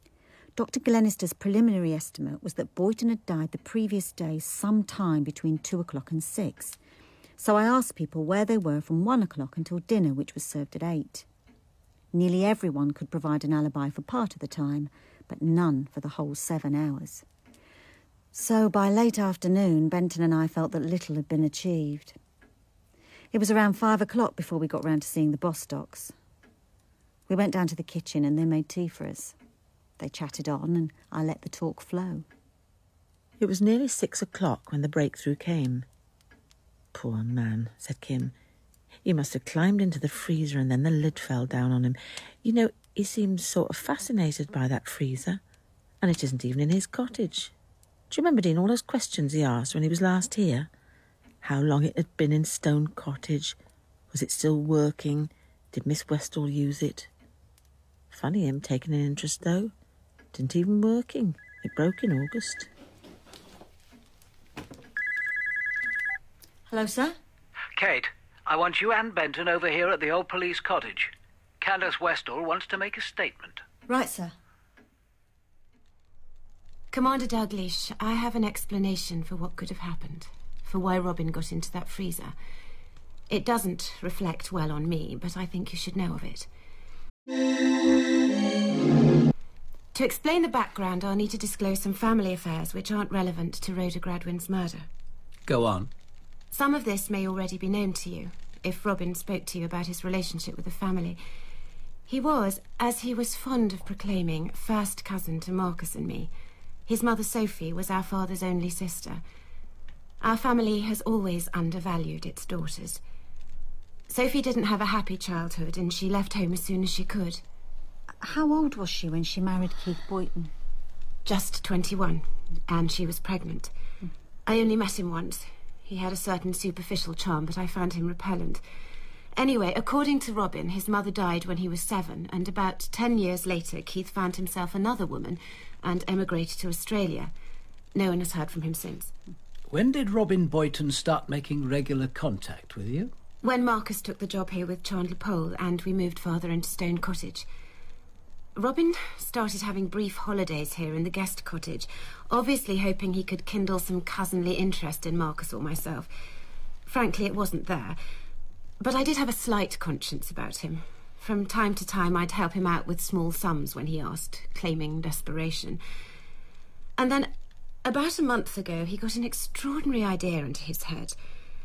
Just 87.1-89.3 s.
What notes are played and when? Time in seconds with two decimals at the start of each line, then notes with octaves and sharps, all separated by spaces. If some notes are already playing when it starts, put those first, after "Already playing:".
87.26 C4 E4 C5 A5 A#6 B6
88.25 G#3 C#5 G5 G6 C#7
88.67 D3 D#3 A#3 C4 F4 G#4